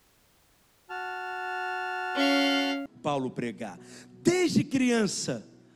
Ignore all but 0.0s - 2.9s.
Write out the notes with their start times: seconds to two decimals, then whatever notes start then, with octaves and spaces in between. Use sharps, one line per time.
0.90 F#4 A5 F6
2.15 C#4 F5